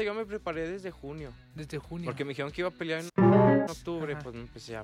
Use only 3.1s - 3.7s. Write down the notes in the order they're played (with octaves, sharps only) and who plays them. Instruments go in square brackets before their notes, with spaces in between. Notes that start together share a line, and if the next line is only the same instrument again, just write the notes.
[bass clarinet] A#2 [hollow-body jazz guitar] G3
[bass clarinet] B2 [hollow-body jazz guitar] G#3
[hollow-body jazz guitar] C#4